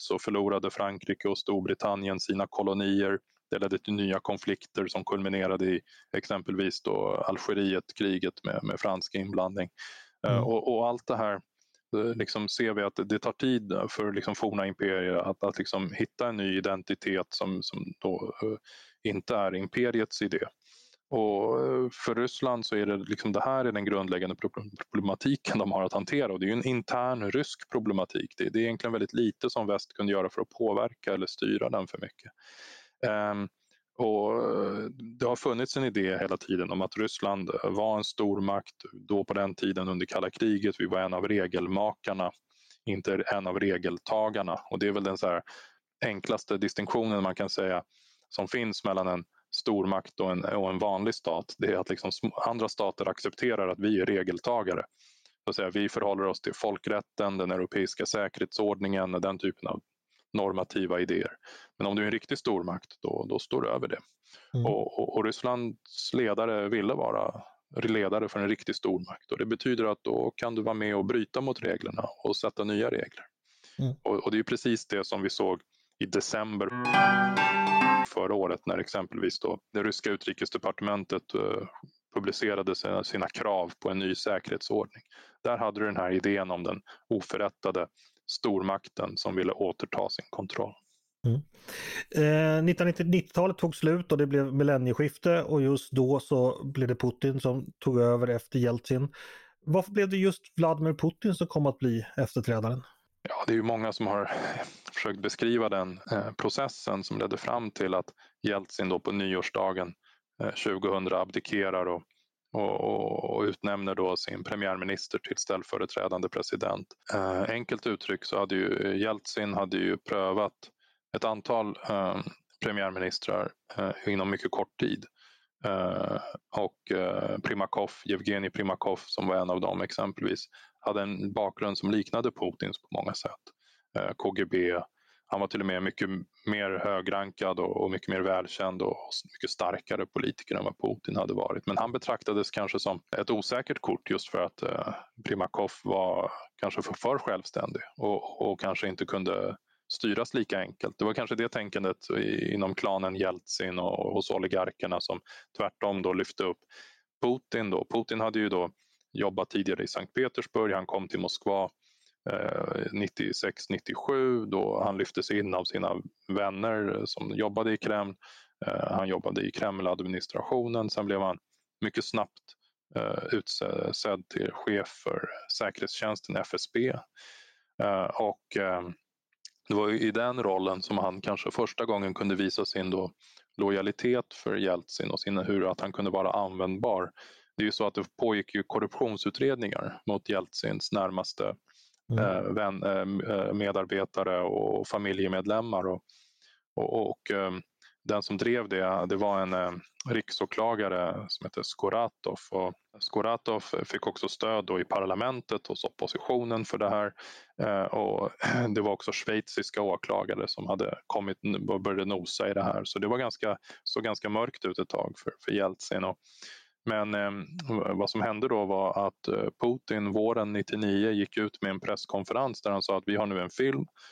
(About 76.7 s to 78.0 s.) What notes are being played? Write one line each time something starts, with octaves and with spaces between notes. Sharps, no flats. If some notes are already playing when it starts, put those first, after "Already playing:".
Already playing: B2
G#5
G3 G5
G3 A5
A5
C4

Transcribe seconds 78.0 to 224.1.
förra året när exempelvis då det ryska utrikesdepartementet uh, publicerade sina, sina krav på en ny säkerhetsordning. Där hade du den här idén om den oförrättade stormakten som ville återta sin kontroll. Mm. Eh, 1990-talet tog slut och det blev millennieskifte och just då så blev det Putin som tog över efter Jeltsin. Varför blev det just Vladimir Putin som kom att bli efterträdaren? Ja, det är ju många som har försökt beskriva den eh, processen som ledde fram till att Jeltsin då på nyårsdagen eh, 2000 abdikerar och, och, och, utnämner då sin premiärminister till ställföreträdande president. Eh, enkelt uttryckt så hade ju Jeltsin hade ju prövat ett antal eh, premiärministrar eh, inom mycket kort tid. Eh, och eh, Primakov, Evgenij Primakov som var en av dem exempelvis, hade en bakgrund som liknade Putins på många sätt. Eh, KGB, han var till och med mycket mer högrankad och, och, mycket mer välkänd och mycket starkare politiker än vad Putin hade varit. Men han betraktades kanske som ett osäkert kort just för att eh, Primakov var kanske för, för självständig och, och kanske inte kunde styras lika enkelt. Det var kanske det tänkandet inom klanen Jeltsin och hos oligarkerna som tvärtom då lyfte upp Putin. Då. Putin hade ju då jobbat tidigare i Sankt Petersburg, han kom till Moskva eh, 96-97 då han lyftes in av sina vänner som jobbade i Kreml. Eh, han jobbade i Kremladministrationen, sen blev han mycket snabbt eh, utsedd till chef för säkerhetstjänsten FSB. Eh, och eh, det var i den rollen som han kanske första gången kunde visa sin då lojalitet för Jeltsin och sin, hur att han kunde vara användbar. Det är ju så att det pågick ju korruptionsutredningar mot Jeltsins närmaste mm. eh, vän, eh, medarbetare och familjemedlemmar. Och, och, och eh, den som drev det, det var en eh, riksåklagare som hette Skoratov. Och Skoratov fick också stöd då i parlamentet hos oppositionen för det här. Eh, och det var också schweiziska åklagare som hade kommit och började nosa i det här. Så det var ganska, såg ganska mörkt ut ett tag för, för Jeltsin. Och, men eh, vad som hände då var att eh, Putin våren 99 gick ut med en presskonferens där han sa att vi har nu en film.